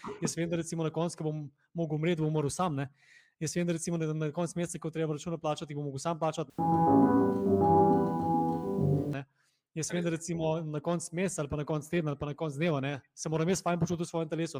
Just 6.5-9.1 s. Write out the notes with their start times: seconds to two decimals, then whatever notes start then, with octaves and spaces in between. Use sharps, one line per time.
6.58 E3
6.72 E3
6.87 A1
7.02 B3
7.16 G3
7.31 G3
7.46 G2
7.61 E3
7.75 G3
7.90 B3
8.04 E3
8.20 E3
8.34 B3
8.48 B3
8.63 G3
8.78 G1
8.92 D3